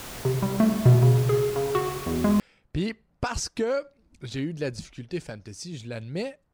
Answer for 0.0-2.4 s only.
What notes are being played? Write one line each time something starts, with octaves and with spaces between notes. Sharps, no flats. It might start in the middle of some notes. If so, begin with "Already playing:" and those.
C3
G3
A3
B2
C#3
G#4
C#3
F#4
E2
G#3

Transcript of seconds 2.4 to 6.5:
Puis, parce que j'ai eu de la difficulté fantasy, je l'admets,